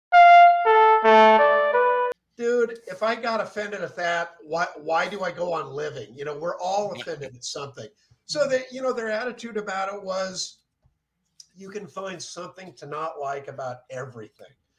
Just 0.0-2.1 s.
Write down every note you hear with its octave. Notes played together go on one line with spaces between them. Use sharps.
F5
A4
A3
D5
B4